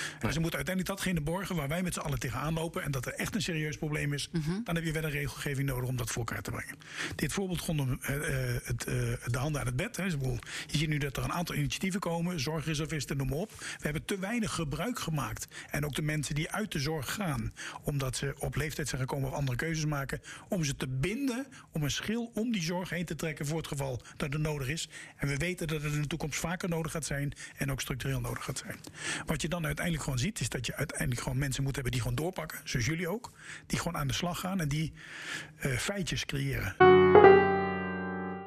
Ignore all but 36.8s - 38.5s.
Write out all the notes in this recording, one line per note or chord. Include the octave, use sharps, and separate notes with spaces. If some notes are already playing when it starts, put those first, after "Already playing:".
Already playing: F#2 D3 F#4
G#4
G4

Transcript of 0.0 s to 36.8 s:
En ze moeten uiteindelijk datgene borgen waar wij met z'n allen tegenaan lopen en dat er echt een serieus probleem is. Dan heb je wel een regelgeving nodig om dat voor elkaar te brengen. Dit voorbeeld rondom eh, eh, het, eh, de handen aan het bed. Hè. Je ziet nu dat er een aantal initiatieven komen, zorgreservisten, noem maar op. We hebben te weinig gebruik gemaakt. En ook de mensen die uit de zorg gaan, omdat ze op leeftijd zijn gekomen of andere keuzes maken, om ze te binden, om een schil om die zorg heen te trekken voor het geval dat het nodig is. En we weten dat het in de toekomst vaker nodig gaat zijn en ook structureel nodig gaat zijn. Wat je dan uiteindelijk gewoon ziet, is dat je uiteindelijk gewoon mensen moet hebben die gewoon doorpakken, zoals jullie ook, die gewoon aan de slag gaan en die eh, feitjes creëren.